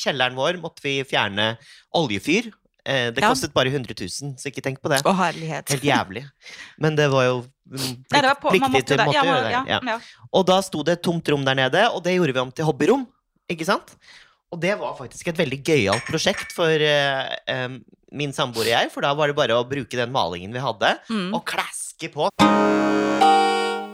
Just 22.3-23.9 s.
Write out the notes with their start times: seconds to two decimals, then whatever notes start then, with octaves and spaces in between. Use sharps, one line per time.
22.39 F#2 C#3 G#3 D#4
23.21 F#4 A#4 G5 D#6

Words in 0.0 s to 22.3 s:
kjelleren vår måtte vi fjerne oljefyr. Eh, det Ja. kostet bare 100 000, så ikke tenk på det. Å, herlighet. Helt jævlig. Men det var jo mm, plikt, Nei, det var på, pliktig måtte til. Ja, gjøre det. ja. Og da sto det et tomt rom der nede, og det gjorde vi om til hobbyrom. Ikke sant? Og det var faktisk et veldig gøyalt prosjekt for eh, min samboer og jeg, for da var det bare å bruke den malingen vi hadde, Mm, og klaske på